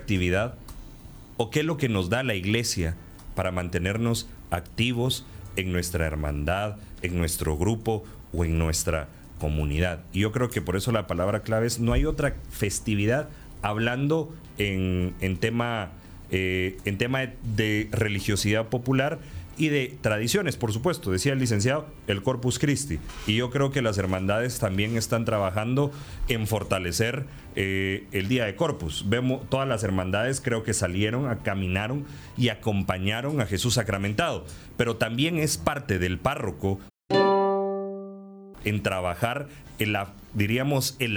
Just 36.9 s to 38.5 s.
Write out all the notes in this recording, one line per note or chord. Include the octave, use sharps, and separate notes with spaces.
G3 D5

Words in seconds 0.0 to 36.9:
actividad o qué es lo que nos da la iglesia para mantenernos activos en nuestra hermandad, en nuestro grupo o en nuestra comunidad. Y yo creo que por eso la palabra clave es, no hay otra festividad hablando en, en tema, eh, en tema de, de religiosidad popular y de tradiciones, por supuesto, decía el licenciado, el Corpus Christi. Y yo creo que las hermandades también están trabajando en fortalecer eh, el Día de Corpus. Vemos todas las hermandades, creo que salieron, caminaron y acompañaron a Jesús sacramentado. Pero también es parte del párroco